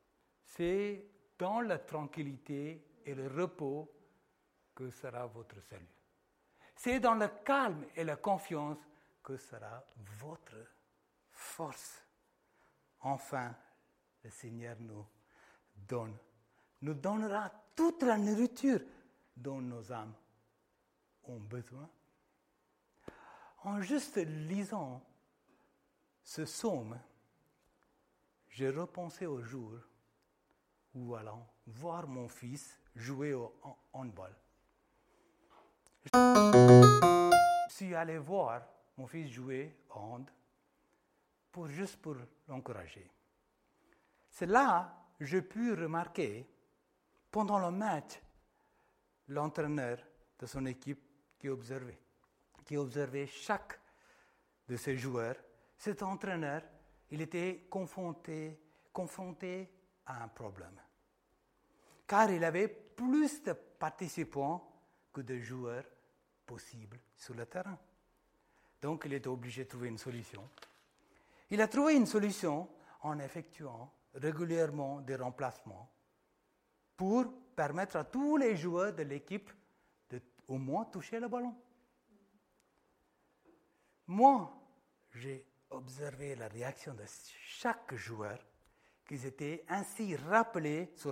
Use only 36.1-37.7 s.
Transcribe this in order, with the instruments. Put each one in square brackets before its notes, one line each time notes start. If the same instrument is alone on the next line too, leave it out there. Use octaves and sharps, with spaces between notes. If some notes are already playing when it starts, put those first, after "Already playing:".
[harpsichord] B3
G#3
B2
B2
G#4
F3
F5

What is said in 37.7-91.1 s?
suis allé voir mon fils jouer au hand, pour, juste pour l'encourager. C'est là que j'ai pu remarquer, pendant le match, l'entraîneur de son équipe qui observait, qui observait chaque de ses joueurs. Cet entraîneur, il était confronté, confronté à un problème. Car il avait plus de participants que de joueurs possible sur le terrain. Donc il était obligé de trouver une solution. Il a trouvé une solution en effectuant régulièrement des remplacements pour permettre à tous les joueurs de l'équipe de au moins toucher le ballon. moi, j'ai observé la réaction de chaque joueur qu'ils étaient ainsi rappelés sur